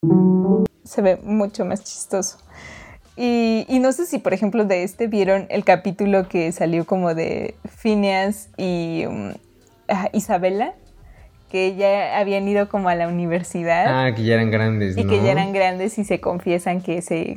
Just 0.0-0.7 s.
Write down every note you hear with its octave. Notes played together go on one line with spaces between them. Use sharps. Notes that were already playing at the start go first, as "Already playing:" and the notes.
E3
F#3
G3
A3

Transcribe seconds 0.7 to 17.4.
se ve mucho más chistoso. Y, y no sé si, por ejemplo, de este vieron el capítulo que salió como de Phineas y um, Isabela, que ya habían ido como a la universidad. Ah, que ya eran grandes, Y ¿no? que ya eran grandes y se confiesan que se